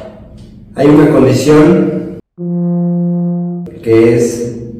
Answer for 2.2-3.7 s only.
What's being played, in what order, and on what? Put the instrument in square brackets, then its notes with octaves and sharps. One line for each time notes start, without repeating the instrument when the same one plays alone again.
[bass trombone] F3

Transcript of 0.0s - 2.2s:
Hay una condición